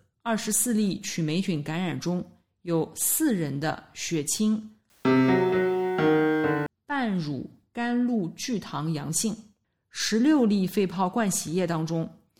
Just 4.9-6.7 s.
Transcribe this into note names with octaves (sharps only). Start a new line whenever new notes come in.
C3
F#3
F#3
D#3
D3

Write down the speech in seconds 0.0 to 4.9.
二十四例曲霉菌感染中有四人的血清